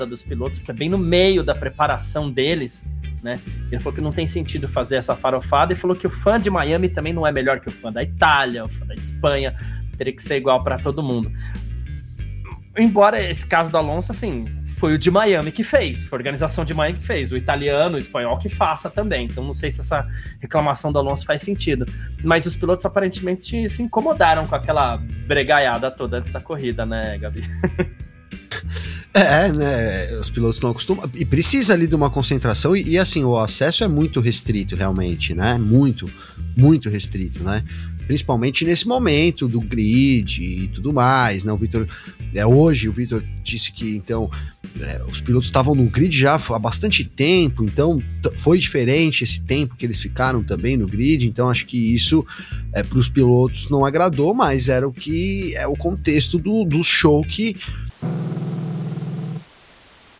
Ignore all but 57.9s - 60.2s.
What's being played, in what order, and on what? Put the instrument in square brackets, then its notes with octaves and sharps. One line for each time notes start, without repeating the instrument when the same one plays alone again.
[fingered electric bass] B2 D3 E3 F#3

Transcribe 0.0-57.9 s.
dos pilotos, porque é bem no meio da preparação deles, né? Ele falou que não tem sentido fazer essa farofada e falou que o fã de Miami também não é melhor que o fã da Itália, o fã da Espanha, teria que ser igual para todo mundo. Embora esse caso do Alonso, assim, foi o de Miami que fez, foi a organização de Miami que fez, o italiano, o espanhol que faça também. Então não sei se essa reclamação do Alonso faz sentido. Mas os pilotos aparentemente se incomodaram com aquela bregaiada toda antes da corrida, né, Gabi? É, né? Os pilotos não acostumam. E precisa ali de uma concentração, e, e, assim, o acesso é muito restrito, realmente, né? Muito, muito restrito, né? Principalmente nesse momento do grid e tudo mais, né? O Vitor. É, hoje o Vitor disse que então é, os pilotos estavam no grid já há bastante tempo, então foi diferente esse tempo que eles ficaram também no grid, então acho que isso é, para os pilotos não agradou, mas era o que é o contexto do, do show que